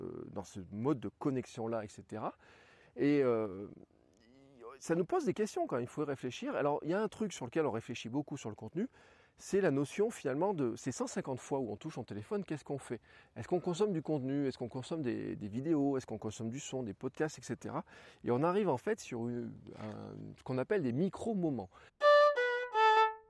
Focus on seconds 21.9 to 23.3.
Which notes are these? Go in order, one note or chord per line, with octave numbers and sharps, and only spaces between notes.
D5
B4
A4